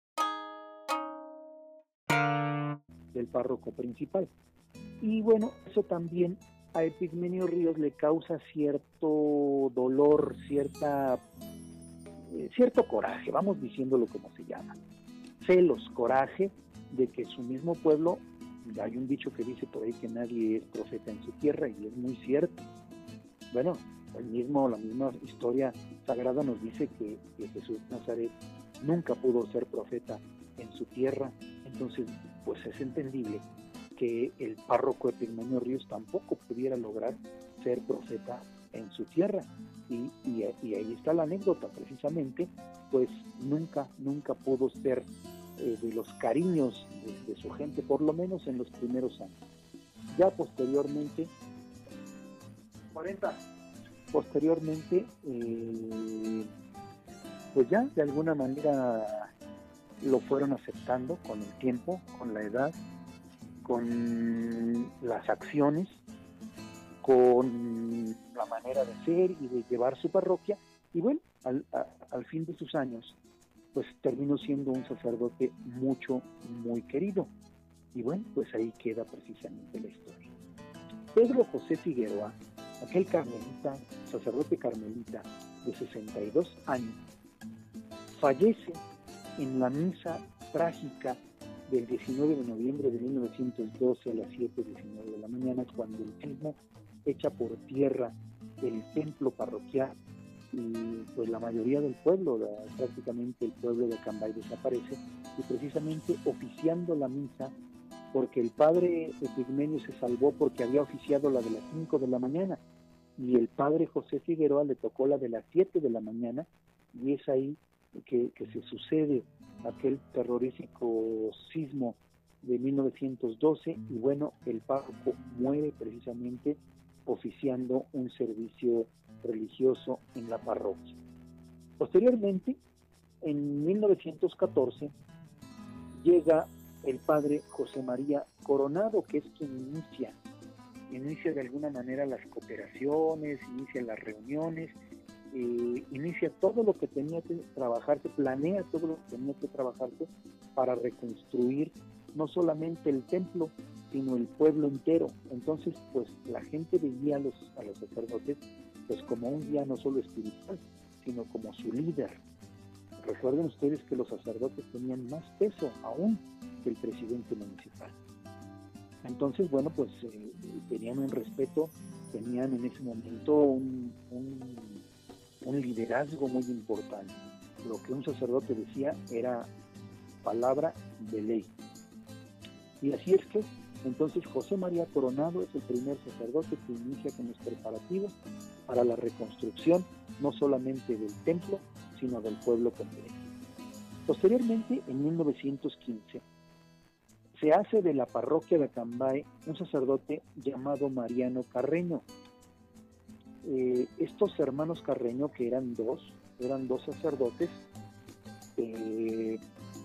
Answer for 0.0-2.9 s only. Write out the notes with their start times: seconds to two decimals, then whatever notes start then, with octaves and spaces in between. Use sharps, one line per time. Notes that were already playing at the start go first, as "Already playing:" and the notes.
0.18 D#4 G#4
0.89 C#4 D#4
2.10 D3 A#4 F5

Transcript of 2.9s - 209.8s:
del párroco principal. Y bueno, eso también a Epigmenio Ríos le causa cierto dolor, cierta eh, cierto coraje, vamos diciéndolo como se llama, celos, coraje de que su mismo pueblo, hay un dicho que dice por ahí que nadie es profeta en su tierra y es muy cierto. Bueno, el mismo, la misma historia sagrada nos dice que, Jesús Nazaret nunca pudo ser profeta en su tierra, entonces pues es entendible que el párroco Epigmenio Ríos tampoco pudiera lograr ser profeta en su tierra. Y, ahí está la anécdota, precisamente, pues nunca, nunca pudo ser eh, de los cariños de, su gente, por lo menos en los primeros años. Ya posteriormente, 40, posteriormente, eh, pues ya de alguna manera lo fueron aceptando con el tiempo, con la edad, con las acciones, con la manera de ser y de llevar su parroquia. Y bueno, al, al fin de sus años, pues terminó siendo un sacerdote mucho, muy querido. Y bueno, pues ahí queda precisamente la historia. Pedro José Figueroa, aquel carmelita, sacerdote carmelita de 62 años, fallece en la misa trágica del 19 de noviembre de 1912 a las 7.19 de la mañana, cuando el mismo echa por tierra el templo parroquial y pues la mayoría del pueblo, prácticamente el pueblo de Cambay desaparece y precisamente oficiando la misa porque el padre Epigmenio se salvó porque había oficiado la de las 5 de la mañana y el padre José Figueroa le tocó la de las 7 de la mañana y es ahí que, se sucede aquel terrorífico sismo de 1912 y bueno, el párroco muere precisamente oficiando un servicio religioso en la parroquia. Posteriormente, en 1914, llega el padre José María Coronado, que es quien inicia, inicia de alguna manera las cooperaciones, inicia las reuniones eh, inicia todo lo que tenía que trabajarse, planea todo lo que tenía que trabajarse para reconstruir no solamente el templo, sino el pueblo entero. Entonces, pues la gente veía a los, a los sacerdotes pues como un guía no solo espiritual, sino como su líder. Recuerden ustedes que los sacerdotes tenían más peso aún que el presidente municipal. Entonces, bueno, pues eh, tenían un respeto, tenían en ese momento un un liderazgo muy importante. Lo que un sacerdote decía era palabra de ley. Y así es que entonces José María Coronado es el primer sacerdote que inicia con los preparativos para la reconstrucción no solamente del templo, sino del pueblo completo. Posteriormente, en 1915, se hace de la parroquia de Acambay un sacerdote llamado Mariano Carreño, eh, estos hermanos Carreño, que eran dos, eran dos sacerdotes, eh,